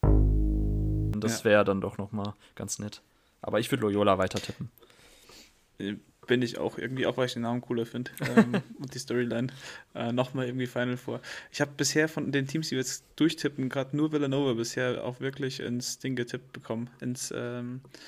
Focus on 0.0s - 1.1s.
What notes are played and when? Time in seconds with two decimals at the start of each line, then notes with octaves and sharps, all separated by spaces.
0.03 G#1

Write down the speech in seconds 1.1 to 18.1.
Und das ja. wäre dann doch nochmal ganz nett. Aber ich würde Loyola weiter tippen. Äh, bin ich auch irgendwie, auch weil ich den Namen cooler finde ähm, und die Storyline äh, nochmal irgendwie Final vor. Ich habe bisher von den Teams, die wir jetzt durchtippen, gerade nur Villanova bisher auch wirklich ins Ding getippt bekommen, ins ähm,